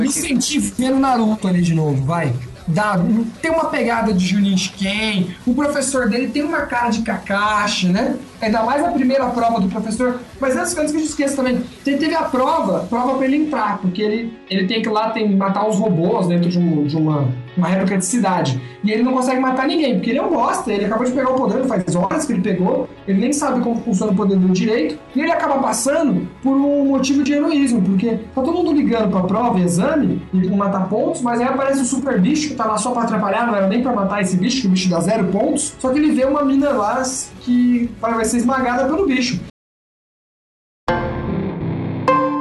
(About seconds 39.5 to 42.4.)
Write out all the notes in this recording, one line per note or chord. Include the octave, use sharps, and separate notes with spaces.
F1 D#2 A#2 F3
F#2 E3 G3
G#2 C3 E3
D4 C5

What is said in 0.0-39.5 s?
Me que... senti vendo Naruto ali de novo, vai tem uma pegada de Junin Shiken, o professor dele tem uma cara de Kakashi, né? Ainda mais a primeira prova do professor. Mas antes, antes que gente esqueça também, teve a prova, prova pra ele entrar, porque ele, ele tem que lá tem, matar os robôs dentro de, um, de uma, uma réplica de cidade. E ele não consegue matar ninguém, porque ele não gosta, ele acabou de pegar o poder, faz horas que ele pegou, ele nem sabe como funciona o poder do direito, e ele acaba passando por um motivo de heroísmo, porque tá todo mundo ligando pra prova, exame, e matar pontos, mas aí aparece o super bicho que tá lá só pra atrapalhar, não era nem pra matar esse bicho, que o bicho dá zero pontos, só que ele vê uma mina lá que vai ser esmagada pelo bicho.